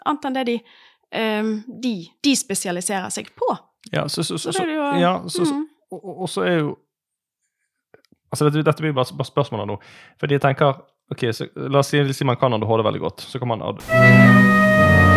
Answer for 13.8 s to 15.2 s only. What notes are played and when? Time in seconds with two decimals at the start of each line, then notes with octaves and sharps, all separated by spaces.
13.90 B2 G3 B3 E5
14.33 D#5
14.75 F#2 D3 F#3 A#3